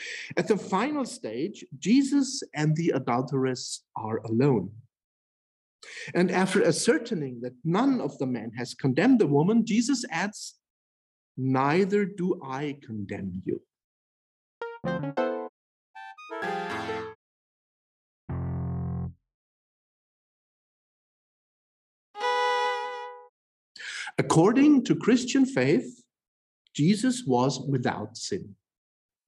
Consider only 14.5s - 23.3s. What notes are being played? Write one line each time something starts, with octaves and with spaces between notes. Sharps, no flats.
A#4
D2 F3 C4 C5
D3 C#4
B3 E4 A4 C5 F#5
G5 A5
D#6
E4 A4 A#4
F3 G3 G4 G#4 F5 G5 A5 G#6
F2 A2
A4
F1 F2 C3 F3
G#4 B4